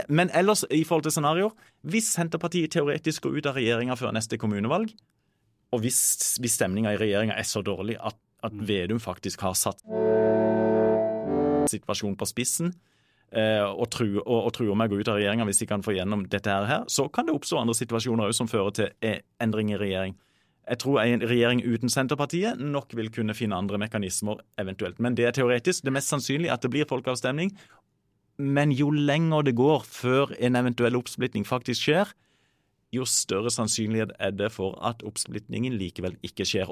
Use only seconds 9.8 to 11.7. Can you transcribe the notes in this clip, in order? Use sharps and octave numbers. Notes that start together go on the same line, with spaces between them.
A2 F#3 A3
E2 D3 G3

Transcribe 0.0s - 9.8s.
Men ellers, i forhold til scenarioer, hvis Senterpartiet teoretisk går ut av regjeringa før neste kommunevalg, og hvis, hvis stemninga i regjeringa er så dårlig at, at Vedum faktisk har satt